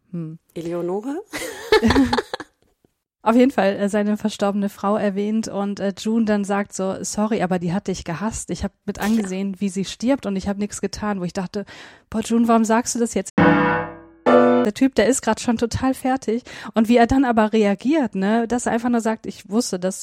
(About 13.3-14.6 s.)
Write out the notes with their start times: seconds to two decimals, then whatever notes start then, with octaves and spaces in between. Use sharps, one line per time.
13.38 A1 G2 E3
14.26 B2 B3 F4 A4 D5